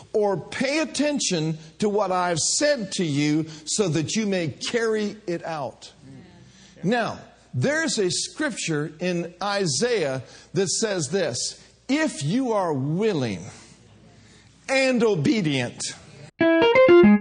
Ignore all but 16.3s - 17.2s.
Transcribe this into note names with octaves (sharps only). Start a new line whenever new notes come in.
E4
A#4
C5
F4
G#3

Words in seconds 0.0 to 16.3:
Or pay attention to what I've said to you so that you may carry it out. Now, there's a scripture in Isaiah that says this if you are willing and obedient,